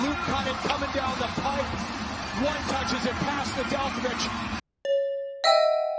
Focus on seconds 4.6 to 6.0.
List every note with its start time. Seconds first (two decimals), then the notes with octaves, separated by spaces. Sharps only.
4.85 C#5
5.44 D#5 E5 F#5 G5 E6